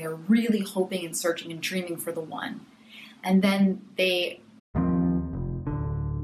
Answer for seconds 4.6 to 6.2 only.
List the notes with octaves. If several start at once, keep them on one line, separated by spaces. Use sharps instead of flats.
D#2 D#3 F3 C4
F1
D1 B1 D3